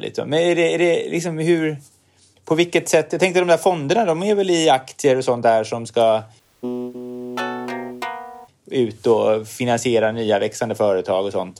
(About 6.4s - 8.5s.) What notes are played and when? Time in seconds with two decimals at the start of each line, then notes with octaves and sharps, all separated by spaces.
6.63 B2
6.94 B2
7.37 C#4 F#4 A4
7.68 C3 A#3
8.02 A#3 B3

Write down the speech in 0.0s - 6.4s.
Lite. Men är det, är det liksom hur... På vilket sätt? Jag tänkte de där fonderna, de är väl i aktier och sånt där som ska